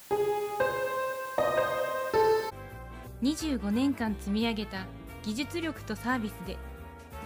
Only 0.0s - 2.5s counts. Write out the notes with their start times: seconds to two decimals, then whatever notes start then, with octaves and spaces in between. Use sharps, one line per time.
0.11 G#4
0.60 C5
1.38 D#5
1.57 C5
2.14 A4